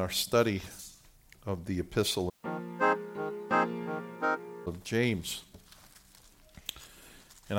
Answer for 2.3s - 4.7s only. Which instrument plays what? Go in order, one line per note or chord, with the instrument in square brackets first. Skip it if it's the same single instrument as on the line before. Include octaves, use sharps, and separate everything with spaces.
[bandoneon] D#3 [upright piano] F3 A#3
[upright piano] G#3 [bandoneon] C4 D#4 G#4 C5
[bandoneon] D#3 [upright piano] G#3
[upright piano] F3 A#3 [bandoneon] C4 D#4 G#4 C5
[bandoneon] D#3
C4 D#4 A#4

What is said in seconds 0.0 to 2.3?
our study of the epistle